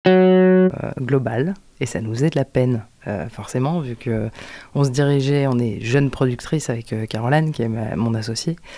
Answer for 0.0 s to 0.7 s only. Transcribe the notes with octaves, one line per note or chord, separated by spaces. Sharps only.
F#3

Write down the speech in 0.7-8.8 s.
global, et ça nous faisait de la peine, euh, forcément, vu que on se dirigeait, on est jeune productrice avec euh, Caroline, qui est ma- mon associée,